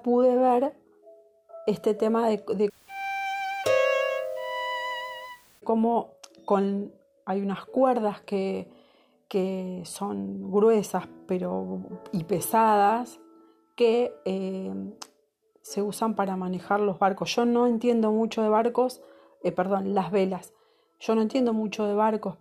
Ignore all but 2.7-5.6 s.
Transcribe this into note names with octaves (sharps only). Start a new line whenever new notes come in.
G5
C5 C#5 D#5 E5
B5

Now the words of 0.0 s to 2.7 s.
pude ver este tema de,